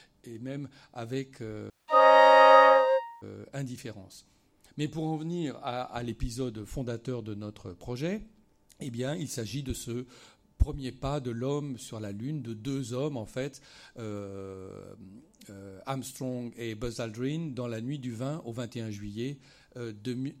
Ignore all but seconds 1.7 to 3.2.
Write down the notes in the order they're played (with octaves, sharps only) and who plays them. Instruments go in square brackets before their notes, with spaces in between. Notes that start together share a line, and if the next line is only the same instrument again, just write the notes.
[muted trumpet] C#4 [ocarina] C5 [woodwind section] D#5 [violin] A#5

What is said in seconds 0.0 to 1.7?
et même avec